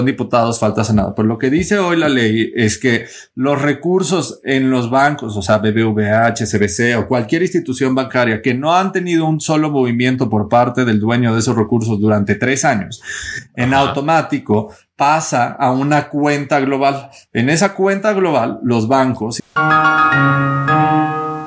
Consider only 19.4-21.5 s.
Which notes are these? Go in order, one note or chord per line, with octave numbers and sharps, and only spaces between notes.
D#3 C#6 F6
D#6 G#6
C#6 F6
D#6 G#6
C#3 F6 A#6
D#3 D#6 G#6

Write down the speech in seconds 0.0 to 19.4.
en diputados, falta Senado, pero lo que dice hoy la ley es que los recursos en los bancos, o sea, BBVA, HSBC o cualquier institución bancaria que no han tenido un solo movimiento por parte del dueño de esos recursos durante tres años, en automático pasa a una cuenta global. En esa cuenta global, los bancos